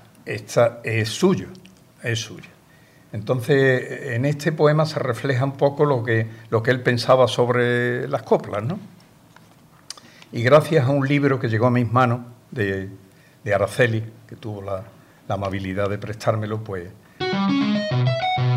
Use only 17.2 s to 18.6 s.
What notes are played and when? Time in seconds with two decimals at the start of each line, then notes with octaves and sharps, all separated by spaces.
17.21 F#4
17.33 G3
17.49 C#4
17.61 G#3
17.75 D#5
17.91 B2
18.07 E5
18.22 F#5
18.38 B2